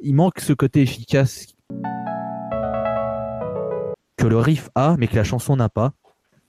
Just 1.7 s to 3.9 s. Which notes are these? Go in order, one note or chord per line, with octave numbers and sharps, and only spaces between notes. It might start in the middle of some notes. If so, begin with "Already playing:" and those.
Already playing: B2 F#3 A3 C#4
F#5 A5
E5 G#5
C#2 B2 A3 C#5 E5
D#5 F#5
C#5 E5
E5 G#5
C#5 E5
G#2 D#3 F#3 B4 D#5
A4 C#5
G#4 B4